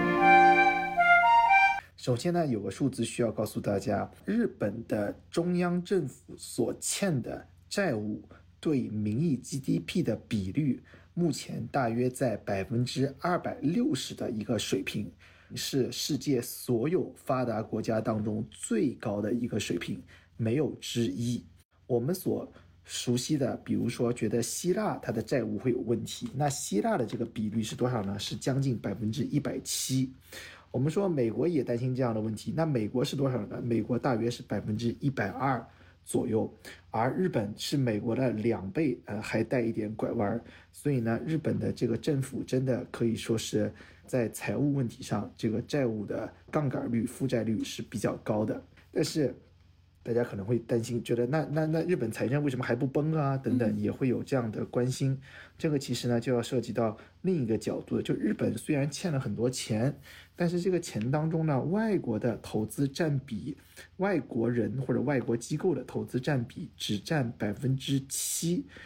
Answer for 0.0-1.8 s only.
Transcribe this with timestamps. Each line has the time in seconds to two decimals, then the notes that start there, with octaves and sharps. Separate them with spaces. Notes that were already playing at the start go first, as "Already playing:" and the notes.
Already playing: F3 A#3 D4 F4
0.19 G5
0.97 F5
1.22 A#5
1.43 A#5
1.48 G5